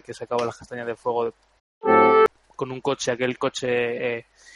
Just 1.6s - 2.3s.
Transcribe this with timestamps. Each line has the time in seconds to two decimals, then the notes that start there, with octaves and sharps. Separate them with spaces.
1.84 A2 F#3 A3 C4 G4 A4